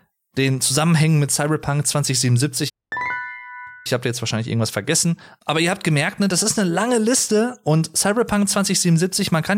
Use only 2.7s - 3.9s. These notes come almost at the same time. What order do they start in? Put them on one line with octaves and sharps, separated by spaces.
A6 B5 B6 C7 F#6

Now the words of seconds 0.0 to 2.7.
den Zusammenhängen mit Cyberpunk 2077.